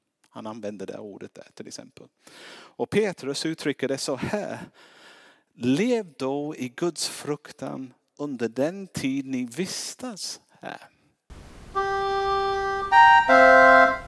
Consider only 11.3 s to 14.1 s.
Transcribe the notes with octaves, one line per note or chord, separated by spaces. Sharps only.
G4
G5 A#5
C4 C5 E5 F5